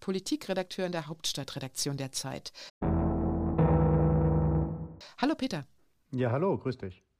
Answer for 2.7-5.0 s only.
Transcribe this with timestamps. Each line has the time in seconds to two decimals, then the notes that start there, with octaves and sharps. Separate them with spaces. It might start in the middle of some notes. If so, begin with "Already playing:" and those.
2.82 F1 E2
3.58 C#2 F#2 D#3 E3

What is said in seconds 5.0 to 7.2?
Hallo Peter. Ja, hallo, grüß dich.